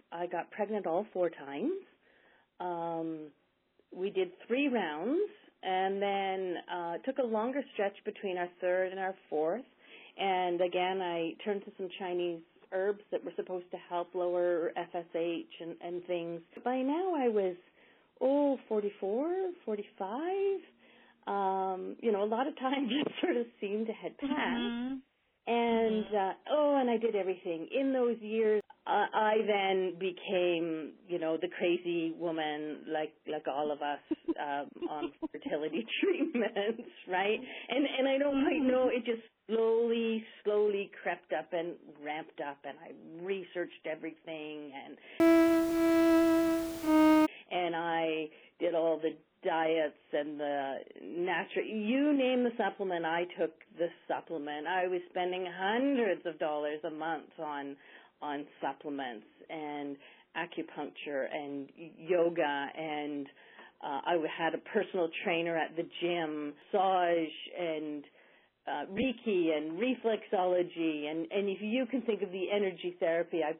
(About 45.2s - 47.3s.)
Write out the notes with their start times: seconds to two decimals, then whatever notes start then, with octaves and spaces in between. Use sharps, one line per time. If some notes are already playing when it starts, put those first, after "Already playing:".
Already playing: E4
45.71 E4
46.85 D#4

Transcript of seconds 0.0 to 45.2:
I got pregnant all four times. Um, we did three rounds and then uh, took a longer stretch between our third and our fourth. And again, I turned to some Chinese herbs that were supposed to help lower FSH and, and things. By now, I was oh 44, 45. Um, you know, a lot of time just sort of seemed to had passed. Mhm. And uh, oh, and I did everything in those years. Uh, I then became, you know, the crazy woman, like like all of us, um, on fertility treatments, right? And and I don't quite know. It just slowly, slowly crept up and ramped up, and I researched everything, and